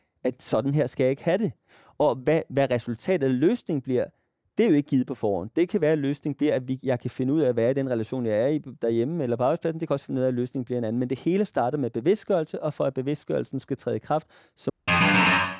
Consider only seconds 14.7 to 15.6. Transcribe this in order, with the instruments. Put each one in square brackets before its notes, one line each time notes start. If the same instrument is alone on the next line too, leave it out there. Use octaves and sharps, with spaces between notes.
[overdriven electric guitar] F2
G2
F#2
F2
F#2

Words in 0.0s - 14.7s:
at sådan her skal jeg ikke have det. Og hvad, hvad resultatet af løsningen bliver, det er jo ikke givet på forhånd. Det kan være, at løsningen bliver, at vi, jeg kan finde ud af hvad er den relation, jeg er i derhjemme eller på arbejdspladsen. Det kan også finde ud af, at løsningen bliver en anden. Men det hele starter med bevidstgørelse, og for at bevidstgørelsen skal træde i kraft, så